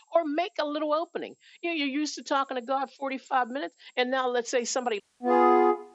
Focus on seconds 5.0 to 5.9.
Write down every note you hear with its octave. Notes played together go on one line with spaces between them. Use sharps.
B3 F4 G#4